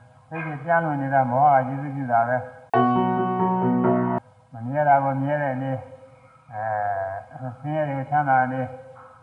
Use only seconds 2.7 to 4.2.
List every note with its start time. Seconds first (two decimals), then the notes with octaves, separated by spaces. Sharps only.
2.74 B2 F#4
2.95 F#3
3.17 F#3
3.39 F#3
3.62 B2
3.84 B1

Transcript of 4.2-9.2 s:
မမြဲတာကိုမြဲတဲ့နေ့အဲဆင်းရဲတွေချမ်းသာနေ